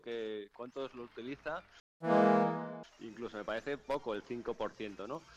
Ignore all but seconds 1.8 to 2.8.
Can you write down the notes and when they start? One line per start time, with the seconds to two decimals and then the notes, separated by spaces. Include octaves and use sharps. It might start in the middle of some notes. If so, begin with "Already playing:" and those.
2.03 E3
2.06 A#3
2.09 G#3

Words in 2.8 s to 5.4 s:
Incluso me parece poco el 5%, ¿no?